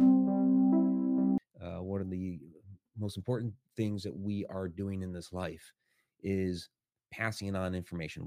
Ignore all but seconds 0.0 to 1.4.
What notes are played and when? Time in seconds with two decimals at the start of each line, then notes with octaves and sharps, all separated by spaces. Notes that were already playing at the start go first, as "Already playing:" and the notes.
Already playing: G3 C4
0.27 G3
0.72 E4
1.18 G3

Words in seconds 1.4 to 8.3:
uh, one of the most important things that we are doing in this life is passing on information.